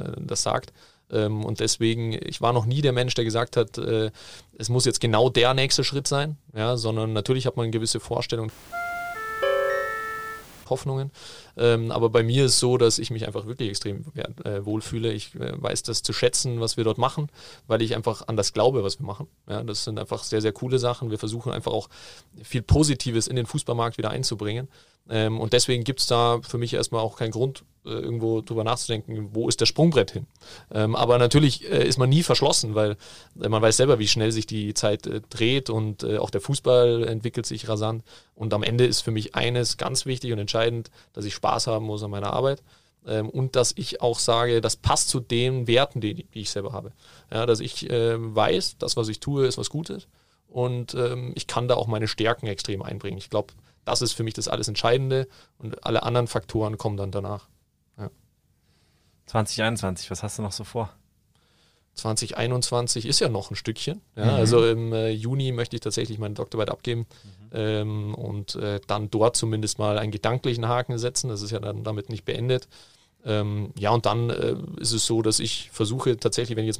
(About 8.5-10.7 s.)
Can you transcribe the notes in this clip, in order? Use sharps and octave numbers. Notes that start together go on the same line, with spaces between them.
F5
A4
G4 C5 C#5
A#6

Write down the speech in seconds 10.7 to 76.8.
und Hoffnungen. Ähm, aber bei mir ist so, dass ich mich einfach wirklich extrem äh, wohlfühle. Ich äh, weiß das zu schätzen, was wir dort machen, weil ich einfach an das glaube, was wir machen. Ja, das sind einfach sehr, sehr coole Sachen. Wir versuchen einfach auch viel Positives in den Fußballmarkt wieder einzubringen. Ähm, und deswegen gibt es da für mich erstmal auch keinen Grund, irgendwo drüber nachzudenken, wo ist der Sprungbrett hin. Ähm, aber natürlich äh, ist man nie verschlossen, weil äh, man weiß selber, wie schnell sich die Zeit äh, dreht und äh, auch der Fußball entwickelt sich rasant. Und am Ende ist für mich eines ganz wichtig und entscheidend, dass ich Spaß haben muss an meiner Arbeit. Ähm, und dass ich auch sage, das passt zu den Werten, die, die ich selber habe. Ja, dass ich äh, weiß, das, was ich tue, ist was Gutes. Und ähm, ich kann da auch meine Stärken extrem einbringen. Ich glaube, das ist für mich das alles Entscheidende und alle anderen Faktoren kommen dann danach. Ja. 2021, was hast du noch so vor? 2021 ist ja noch ein Stückchen. Ja, mhm. Also im äh, Juni möchte ich tatsächlich meine Doktorarbeit abgeben mhm. ähm, und äh, dann dort zumindest mal einen gedanklichen Haken setzen. Das ist ja dann damit nicht beendet. Ähm, ja, und dann äh, ist es so, dass ich versuche tatsächlich, wenn ich jetzt